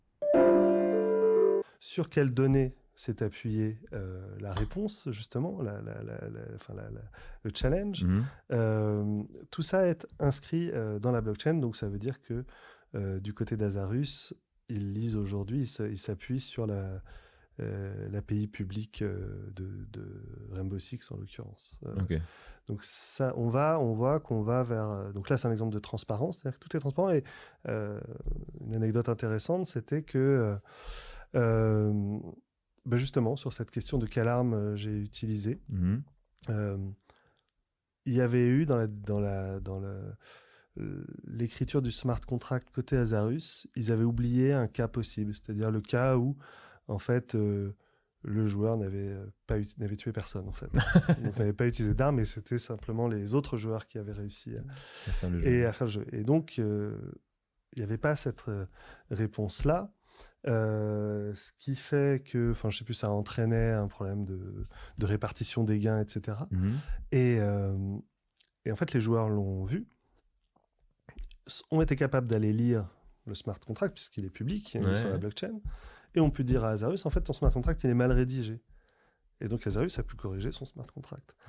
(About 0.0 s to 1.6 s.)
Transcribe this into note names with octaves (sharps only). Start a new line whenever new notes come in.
D5
G3 D4 F4 C5 E5
A4
A4
G4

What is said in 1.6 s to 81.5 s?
sur quelles données s'est appuyé euh, la réponse, justement, la, le challenge. Mhm. Euh, tout ça est inscrit euh, dans la blockchain, donc ça veut dire que du côté d'Azarus, ils lisent aujourd'hui, ils s'appuient sur la, l'API publique de, de, Rainbow Six en l'occurrence. Donc ça, on va, on voit qu'on va vers. Donc là, c'est un exemple de transparence, c'est-à-dire que tout est transparent. Et une anecdote intéressante, c'était que bah, justement, sur cette question de quelle arme euh, j'ai utilisé, mhm. euh, il y avait eu dans la, dans la, dans l'écriture du smart contract côté Azarus, ils avaient oublié un cas possible, c'est-à-dire le cas où, en fait, euh, le joueur n'avait pas n'avait tué personne en fait. donc n'avait pas utilisé d'armes et c'était simplement les autres joueurs qui avaient réussi à, faire, le jeu. Et, à faire le jeu. Et donc il n'y avait pas cette réponse là. Euh, ce qui fait que, enfin, je sais plus, ça entraînait un problème de, répartition des gains, etc. Mhm. Euh, et, en fait, les joueurs l'ont vu, ont été capables d'aller lire le smart contract, puisqu'il est public, sur la blockchain, et ont pu dire à Azarus, en fait, ton smart contract, il est mal rédigé. Et donc Azarus a pu corriger son smart contract.